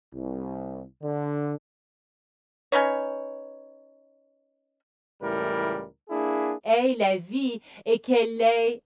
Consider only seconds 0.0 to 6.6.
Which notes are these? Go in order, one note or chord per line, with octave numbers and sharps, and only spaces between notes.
C2
D3
C#4 D#4 B4 C#5
C#2 A2 E3 G3 A#4
A#3 D4 E4 G#4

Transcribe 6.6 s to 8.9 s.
aient la vie et qu'elle l'ait